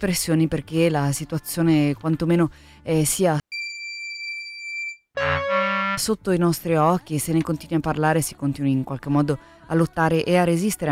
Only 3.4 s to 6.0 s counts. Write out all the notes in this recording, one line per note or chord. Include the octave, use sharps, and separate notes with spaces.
D7
F2 D3 C#5
G3